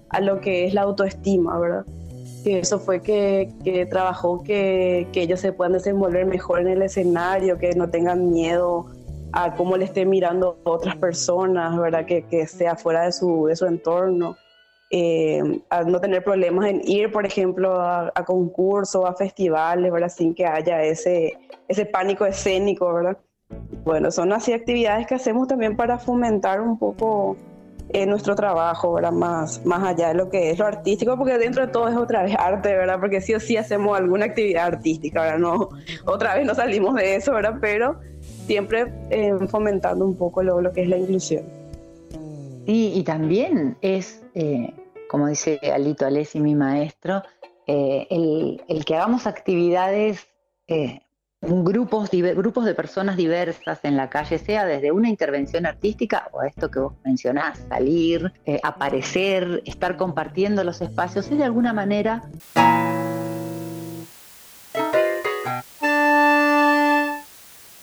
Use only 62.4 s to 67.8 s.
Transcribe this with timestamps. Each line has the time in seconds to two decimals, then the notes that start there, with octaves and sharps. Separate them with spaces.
62.56 A#2 E3 C#5 G#5 A#5
64.75 D#4 A4 E5
64.93 F4 G4 B4 C5 D5 D#5
65.24 F#4 G#4 B4 C#5
65.45 B2 G5 G#5
65.82 D4 A5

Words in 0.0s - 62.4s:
a lo que es la autoestima, ¿verdad? Que eso fue que, que trabajó que, que, ellos se puedan desenvolver mejor en el escenario, que no tengan miedo a cómo le estén mirando otras personas, ¿verdad? Que, que sea fuera de su, de su entorno. Eh, a no tener problemas en ir, por ejemplo, a, a, concursos, a festivales, ¿verdad? Sin que haya ese, ese pánico escénico, ¿verdad? Bueno, son así actividades que hacemos también para fomentar un poco en nuestro trabajo, ¿verdad? Más, más allá de lo que es lo artístico, porque dentro de todo es otra vez arte, ¿verdad? Porque sí o sí hacemos alguna actividad artística, ¿verdad? No, otra vez no salimos de eso, ¿verdad? Pero siempre eh, fomentando un poco lo, lo, que es la inclusión. Sí, y también es, eh, como dice Alito Alessi, mi maestro, eh, el, el, que hagamos actividades grupos, grupos de personas diversas en la calle, sea desde una intervención artística o esto que vos mencionás, salir, eh, aparecer, estar compartiendo los espacios, es de alguna manera